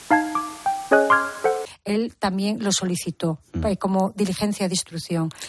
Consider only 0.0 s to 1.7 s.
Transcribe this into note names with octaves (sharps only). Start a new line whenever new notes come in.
D#4 F5 A5 G#6
D6
G5
C#4 G#4 C#5 D#5 G#5 F#6
C6 D6 F6 G#6
A4 C5 F#5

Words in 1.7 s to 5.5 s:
él también lo solicitó eh, como diligencia de instrucción.